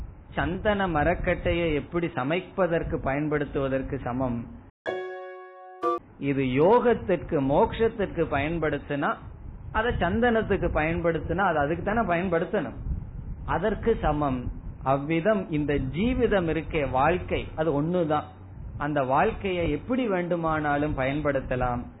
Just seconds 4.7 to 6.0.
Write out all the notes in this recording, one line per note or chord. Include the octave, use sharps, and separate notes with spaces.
F#4 C#5 G#6
F4 B4 D6